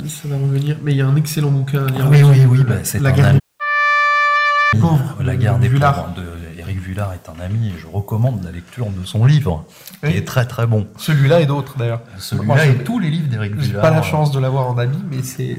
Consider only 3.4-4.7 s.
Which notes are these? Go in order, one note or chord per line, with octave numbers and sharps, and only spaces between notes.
D5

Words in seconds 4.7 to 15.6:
des pauvres. La guerre des pauvres de Éric Vuillard est un ami et je recommande la lecture de son livre, Oui. qui est très très bon. Celui-là et d'autres d'ailleurs. Celui-là j'ai- et tous les livres d'Éric J'ai Vuillard. pas la chance de l'avoir en ami, mais c'est.